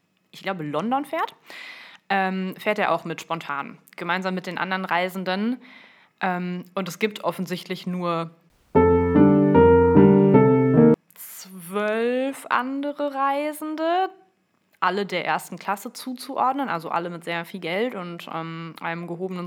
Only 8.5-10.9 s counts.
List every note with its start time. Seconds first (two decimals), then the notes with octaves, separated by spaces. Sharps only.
8.75 F2 A4
9.15 D3 G3 D4
9.55 F2 A#4
9.95 D3 G3 D4
10.34 C3 A4
10.74 D#3 A#3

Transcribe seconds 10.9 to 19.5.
zwölf andere Reisende, alle der ersten Klasse zuzuordnen, also alle mit sehr viel Geld und ähm, einem gehobenen